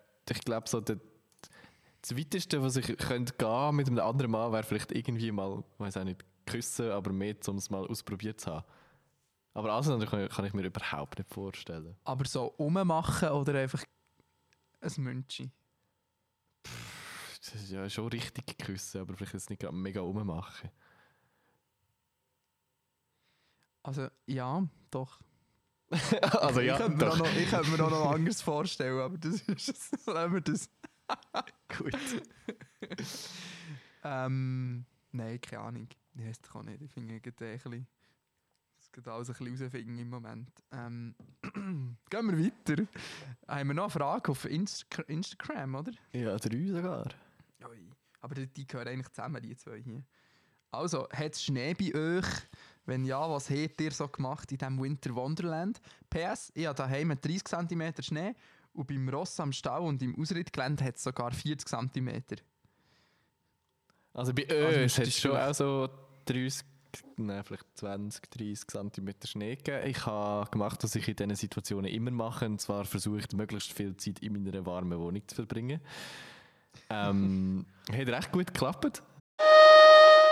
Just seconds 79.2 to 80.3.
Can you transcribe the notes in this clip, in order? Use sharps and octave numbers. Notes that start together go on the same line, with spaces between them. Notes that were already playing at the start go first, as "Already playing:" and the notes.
D#5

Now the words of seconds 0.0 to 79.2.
ich glaube so, der, das Weiteste, was ich könnte gehen mit einem anderen Mann, wäre vielleicht irgendwie mal, ich weiß auch nicht, küssen, aber mehr, um es mal ausprobiert zu haben. Aber alles andere kann, kann ich mir überhaupt nicht vorstellen. Aber so rummachen oder einfach ein Münchi? Das ist ja schon richtig küssen, aber vielleicht jetzt nicht gerade mega rummachen. Also, ja, doch. also ja, ich könnte mir, auch doch. noch, ich könnte mir auch noch anders vorstellen, aber das ist. Lassen wir das. Gut. Ähm, nein, keine Ahnung. Ich weiß es auch nicht. Ich finde es ein bisschen. Das geht alles ein bisschen rausfinden im Moment. Ähm, gehen wir weiter. Haben wir noch eine Frage auf Insta Instagram, oder? Ja, drei sogar. Ui. Aber die, die gehören eigentlich zusammen, die zwei hier. Also, hat es Schnee bei euch? Wenn ja, was habt ihr so gemacht in diesem Winter Wonderland? PS, ich habe daheim 30 cm Schnee und beim Ross am Stau und im Ausrittgelände hat es sogar 40 cm. Also bei Also uns das hat es schon schon- auch so 30, vielleicht 20, 30 cm Schnee gegeben. Ich habe gemacht, was ich in diesen Situationen immer mache, und zwar versucht, möglichst viel Zeit in meiner warmen Wohnung zu verbringen. Ähm, hat recht gut geklappt.